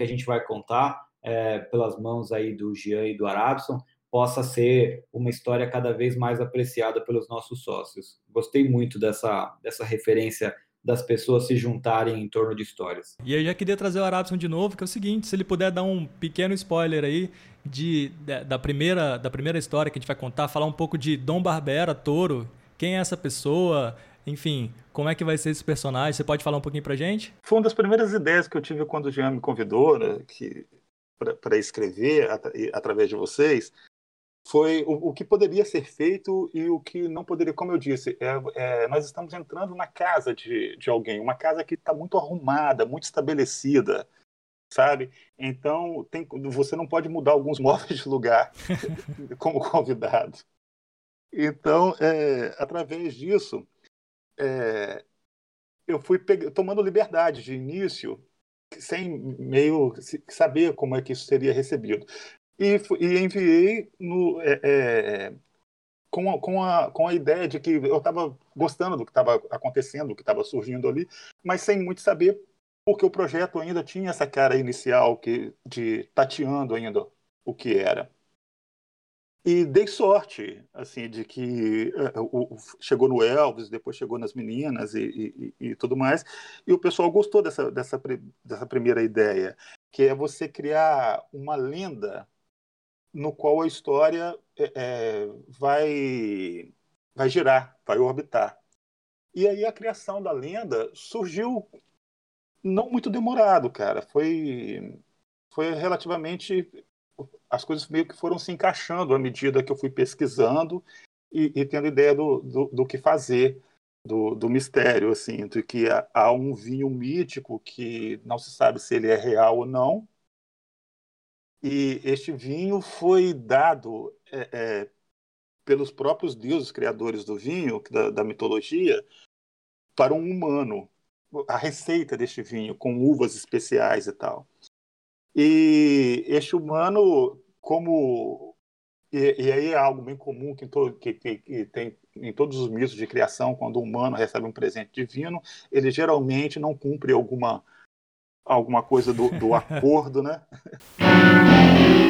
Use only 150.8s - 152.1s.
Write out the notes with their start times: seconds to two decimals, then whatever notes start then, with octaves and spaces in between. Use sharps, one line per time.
151.01 G#2 B2 F3 F#3 C4 D4
151.46 F1 B3 C#4 G5
151.75 F#3 C#4 E4 G4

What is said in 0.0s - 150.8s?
que a gente vai contar é, pelas mãos aí do Jean e do Arabson possa ser uma história cada vez mais apreciada pelos nossos sócios. Gostei muito dessa, dessa referência das pessoas se juntarem em torno de histórias. E eu já queria trazer o Arabson de novo, que é o seguinte, se ele puder dar um pequeno spoiler aí de, da, da, primeira, da primeira história que a gente vai contar, falar um pouco de Dom Barbera, Toro, quem é essa pessoa, Enfim, como é que vai ser esse personagem? Você pode falar um pouquinho pra gente? Foi uma das primeiras ideias que eu tive quando o Jean me convidou né, para escrever at através de vocês. Foi o, o, que poderia ser feito e o que não poderia. Como eu disse, é, é, nós estamos entrando na casa de, de alguém, uma casa que está muito arrumada, muito estabelecida sabe? Então, tem, você não pode mudar alguns móveis de lugar como convidado. Então, é, através disso, é, eu fui tomando liberdade de início, sem meio saber como é que isso seria recebido. E, e enviei no, é, é, com, a, com, a, com a ideia de que eu estava gostando do que estava acontecendo, do que estava surgindo ali, mas sem muito saber porque o projeto ainda tinha essa cara inicial que, de tateando ainda o que era. E dei sorte, assim, de que uh, chegou no Elvis, depois chegou nas meninas e, e, e, tudo mais, e o pessoal gostou dessa, dessa, dessa primeira ideia, que é você criar uma lenda no qual a história é, é, vai, vai girar, vai orbitar. E aí a criação da lenda surgiu não muito demorado, cara. Foi, foi relativamente. As coisas meio que foram se encaixando à medida que eu fui pesquisando e, e tendo ideia do, do, do, que fazer, do, do mistério, assim, de que há, há um vinho mítico que não se sabe se ele é real ou não. E este vinho foi dado é, é, pelos próprios deuses criadores do vinho, da, da mitologia, para um humano a receita deste vinho com uvas especiais e tal. E este humano, como e, e aí é algo bem comum que, to, que, que, que, tem em todos os mitos de criação, quando o humano recebe um presente divino, ele geralmente não cumpre alguma alguma coisa do, do acordo, né?